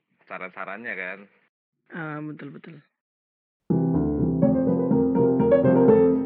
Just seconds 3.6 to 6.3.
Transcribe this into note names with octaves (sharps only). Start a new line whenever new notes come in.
C3 E3
D2
C3 E3
F2 C#5
C5
C3 F3 B4
B4
F2 A#4
C3 F3 A#4
F2 A#4
C#5
C3 F3 C5
A#4
F2 A4